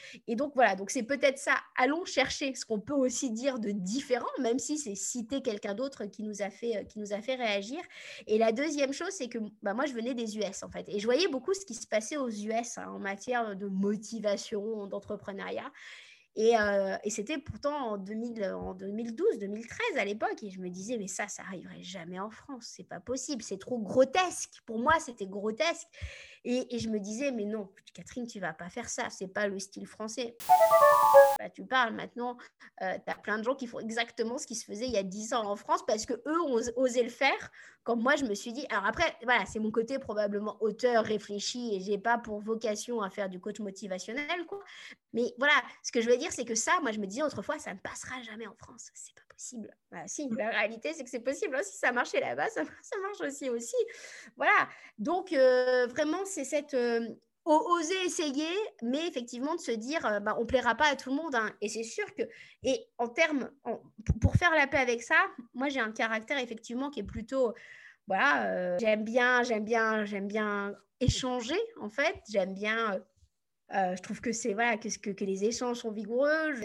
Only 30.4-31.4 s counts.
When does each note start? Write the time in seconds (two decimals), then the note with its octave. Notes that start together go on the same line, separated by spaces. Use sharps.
30.49 F#5 A5
30.60 E5
30.71 E5 D6
30.81 D5 C#6
30.92 B5
31.03 A5
31.14 C#5 G#5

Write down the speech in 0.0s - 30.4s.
Et donc voilà, donc c'est peut-être ça. Allons chercher ce qu'on peut aussi dire de différent, même si c'est citer quelqu'un d'autre qui, nous a fait, qui nous a fait réagir. Et la deuxième chose, c'est que bah, moi, je venais des US en fait. Et je voyais beaucoup ce qui se passait aux US hein, en matière de motivation, d'entrepreneuriat. Euh, et, c'était pourtant en, 2000, en 2012, 2013 à l'époque. Et je me disais, mais ça, ça arriverait jamais en France. C'est pas possible. C'est trop grotesque. Pour moi, c'était grotesque. Et, je me disais, mais non, Catherine, tu vas pas faire ça. C'est pas le style français.